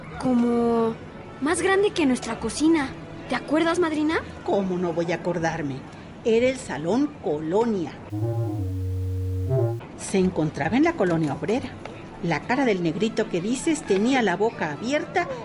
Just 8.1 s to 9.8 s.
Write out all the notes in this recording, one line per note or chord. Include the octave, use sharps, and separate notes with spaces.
G#2
A#2
A#2
G#2
F#2
F#2
C3
A#2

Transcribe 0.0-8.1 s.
Como... más grande que nuestra cocina. ¿Te acuerdas, madrina? ¿Cómo no voy a acordarme? Era el Salón Colonia.